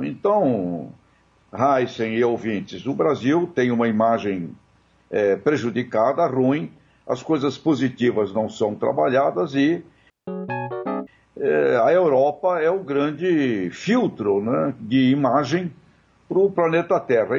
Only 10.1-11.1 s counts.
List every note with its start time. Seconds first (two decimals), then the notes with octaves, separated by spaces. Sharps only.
10.27 F#3 G#4
10.48 B2 C#5 G#5 A5
10.71 F#4 A#4 D5
10.86 G3 C4 D4 G#4 D5 E5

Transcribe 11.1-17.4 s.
eh, a Europa é o grande filtro né, de imagem para o planeta Terra.